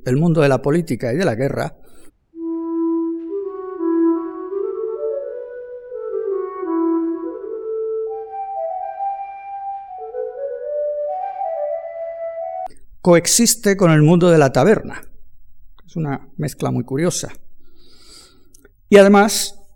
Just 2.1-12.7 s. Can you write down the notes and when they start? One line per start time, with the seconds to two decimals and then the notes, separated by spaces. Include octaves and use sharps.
2.34 E4
3.30 G4
3.42 F#4
3.77 E4
4.14 F#4
4.50 G4
4.62 A4
4.73 F#4
4.85 A4
4.97 D5
5.09 C#5
5.21 B4
5.93 A4
6.11 G4
6.29 F#4
6.64 E4
7.01 E4
7.13 F#4
7.25 B4
7.33 A4
7.40 G4
7.48 A4
8.09 G5
8.27 G5
8.56 E5
8.68 F#5
8.80 G5
8.98 G5
9.88 F#5
10.00 A4
10.12 B4
10.25 B4
10.36 C#5
10.49 B4
10.60 D5
10.96 D5
11.08 F#5
11.20 G5
11.33 F#5
11.44 E5
11.55 D5
11.68 E5
12.40 F#5